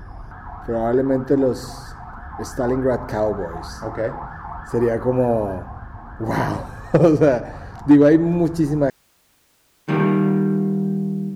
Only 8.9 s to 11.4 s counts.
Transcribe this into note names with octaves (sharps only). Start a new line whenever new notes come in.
D#3 G3 A#3